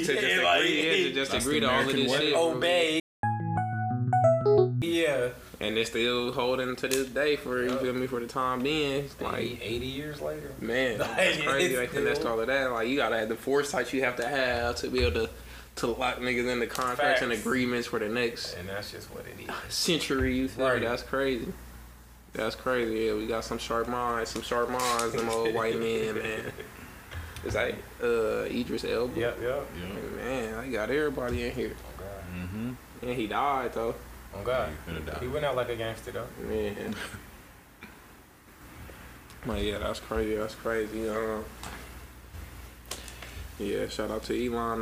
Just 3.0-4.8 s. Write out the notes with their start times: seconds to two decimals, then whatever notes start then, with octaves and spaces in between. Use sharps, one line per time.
3.23 A2 G#5
3.40 E3
3.56 A2 F#5
3.73 A2
3.90 B2
4.07 B2
4.13 F#5
4.23 B2 E5
4.41 B2 G#4
4.58 B2 F#4